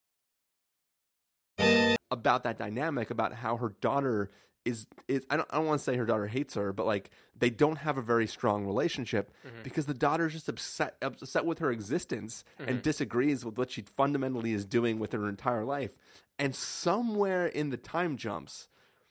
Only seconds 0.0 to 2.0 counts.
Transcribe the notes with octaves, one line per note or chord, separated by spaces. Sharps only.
G2 A#3 D#5 A5 D#7